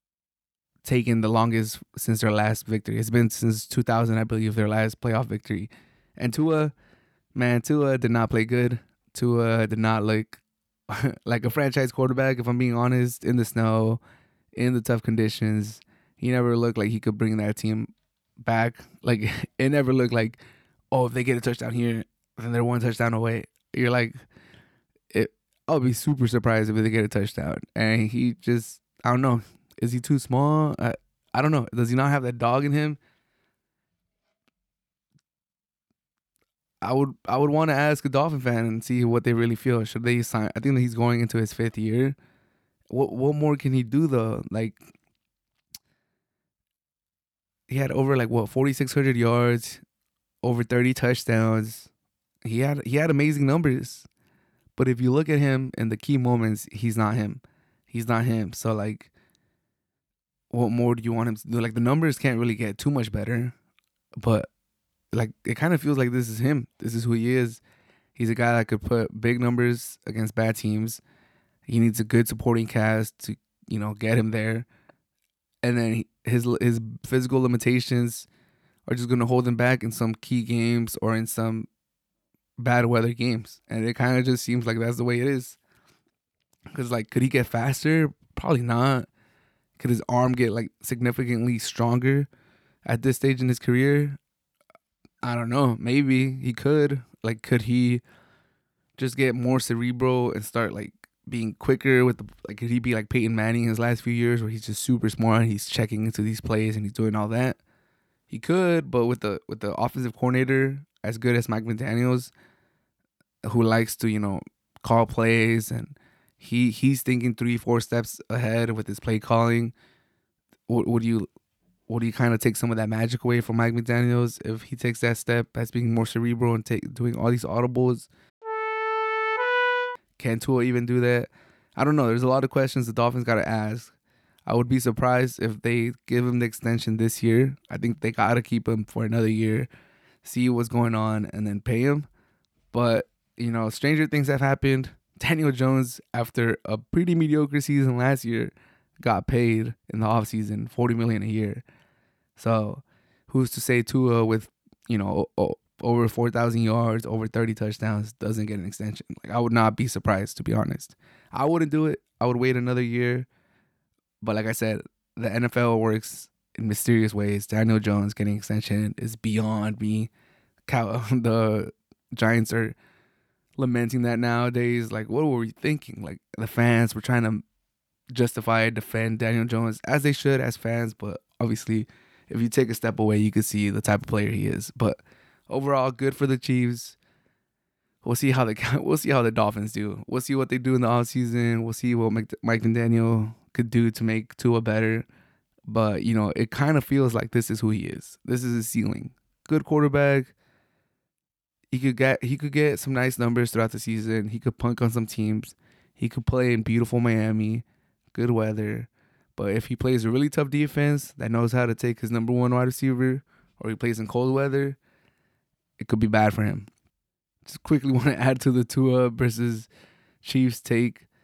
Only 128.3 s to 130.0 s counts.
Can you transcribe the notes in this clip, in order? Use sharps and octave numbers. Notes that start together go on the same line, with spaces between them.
A4
B4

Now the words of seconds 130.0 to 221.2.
Can Tua even do that? I don't know. There's a lot of questions the Dolphins got to ask. I would be surprised if they give him the extension this year. I think they got to keep him for another year, see what's going on, and then pay him. But, you know, stranger things have happened. Daniel Jones, after a pretty mediocre season last year, got paid in the offseason 40 million a year. So, who's to say Tua with, you know, over 4,000 yards, over 30 touchdowns doesn't get an extension? Like I would not be surprised to be honest. I wouldn't do it. I would wait another year. But like I said, the NFL works in mysterious ways. Daniel Jones getting extension is beyond me. the Giants are lamenting that nowadays. Like, what were we thinking? Like, the fans were trying to justify defend Daniel Jones as they should as fans, but obviously, if you take a step away, you can see the type of player he is. But overall, good for the Chiefs. We'll see how the we'll see how the Dolphins do. We'll see what they do in the offseason. We'll see what Mike, Mike McDaniel could do to make Tua better. But you know, it kind of feels like this is who he is. This is his ceiling. Good quarterback he could get he could get some nice numbers throughout the season. He could punk on some teams. He could play in beautiful Miami, good weather. But if he plays a really tough defense that knows how to take his number one wide receiver, or he plays in cold weather, it could be bad for him. Just quickly want to add to the Tua versus Chiefs take.